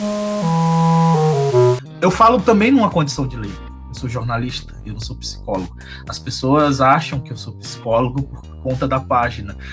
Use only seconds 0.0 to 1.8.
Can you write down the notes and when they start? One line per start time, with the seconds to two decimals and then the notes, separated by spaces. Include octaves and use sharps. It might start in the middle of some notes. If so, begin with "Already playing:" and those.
Already playing: G#3
0.42 E3
1.15 D#3
1.33 C#3
1.52 B2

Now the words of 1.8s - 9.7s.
Eu falo também numa condição de lei sou jornalista, eu não sou psicólogo. As pessoas acham que eu sou psicólogo por conta da página.